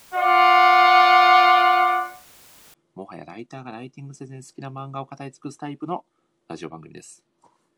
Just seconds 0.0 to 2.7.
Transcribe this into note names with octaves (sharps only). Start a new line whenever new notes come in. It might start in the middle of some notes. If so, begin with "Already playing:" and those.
F4 D5 F#5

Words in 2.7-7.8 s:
もはやライターがライティングせずに好きな漫画を語り尽くすタイプのラジオ番組です。